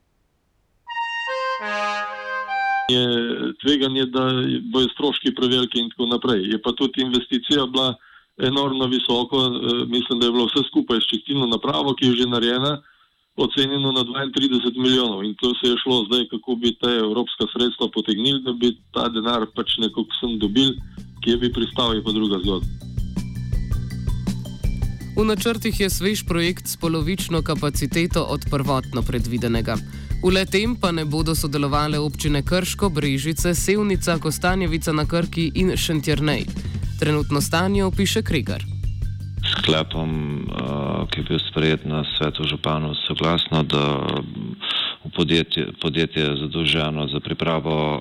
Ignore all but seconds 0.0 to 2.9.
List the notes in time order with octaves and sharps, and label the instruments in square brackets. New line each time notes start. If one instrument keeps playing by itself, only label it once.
[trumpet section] A#5
C5
G#3
C5
G5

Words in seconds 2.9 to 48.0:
je tveganje, da bojo stroški preveliki in tako naprej. Je pa tudi investicija bila enormno visoko, eh, mislim, da je bilo vse skupaj s čistilno napravo, ki je že narejena ocenjeno na 32 milijonov in to se je šlo zdaj, kako bi te evropska sredstva potegnili, da bi ta denar pač nekako sem dobil, kje bi pristal, je pa druga zgodba. V načrtih je svež projekt s polovično kapaciteto od prvotno predvidenega. V letem pa ne bodo sodelovali občine Krško, Brežice, Sevnica, Kostanjevica na Krki in Šentjernej. Trenutno stanje opiše Krigar sklepom, uh, ki je bil sprejet na svetu županov, soglasno, da podjetje, podjetje je zadolženo za pripravo